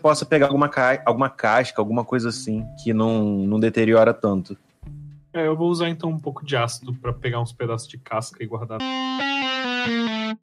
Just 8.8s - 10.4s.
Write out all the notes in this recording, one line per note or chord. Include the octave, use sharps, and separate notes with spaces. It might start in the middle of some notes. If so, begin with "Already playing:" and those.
Already playing: C4
C#4
C4
B3
A#3
A3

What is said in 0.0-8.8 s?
possa pegar alguma, ca- alguma casca, alguma coisa assim, que não, não deteriora tanto. É, eu vou usar então um pouco de ácido pra pegar uns pedaços de casca e guardar